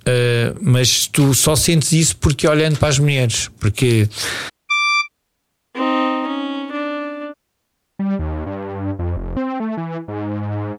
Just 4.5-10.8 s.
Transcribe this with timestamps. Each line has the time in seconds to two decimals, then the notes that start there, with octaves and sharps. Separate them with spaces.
4.70 D6
5.75 C4 D#4
6.27 C#4
6.72 D4
7.99 G3
8.19 D#2
8.46 G2
8.99 F2
9.17 F1
9.37 C4
9.60 A3
9.77 E3
10.08 G#2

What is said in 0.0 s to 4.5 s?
Uh, mas tu só sentes isso porque olhando para as mulheres, porque